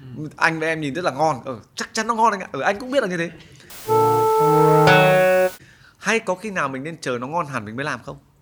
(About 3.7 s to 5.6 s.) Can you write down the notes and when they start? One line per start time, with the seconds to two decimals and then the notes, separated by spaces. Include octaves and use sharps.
3.88 A#2 D3 A4
4.40 D#3
4.87 F#3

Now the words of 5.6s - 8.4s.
Hay có khi nào mình nên chờ nó ngon hẳn mình mới làm không?